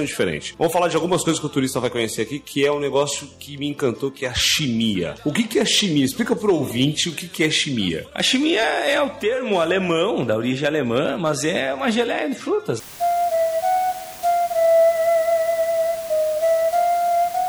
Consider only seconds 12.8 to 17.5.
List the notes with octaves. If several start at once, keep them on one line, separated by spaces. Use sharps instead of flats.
F5
E5
F#5
F5
F5
E5
D#5
E5
F5
F#5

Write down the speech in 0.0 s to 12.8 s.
diferente. Vamos falar de algumas coisas que o turista vai conhecer aqui, que é um negócio que me encantou, que é a chimia. O que, que é chimia? Explica pro ouvinte o que, que é chimia. A chimia é o termo alemão, da origem alemã, mas é uma geleia de frutas,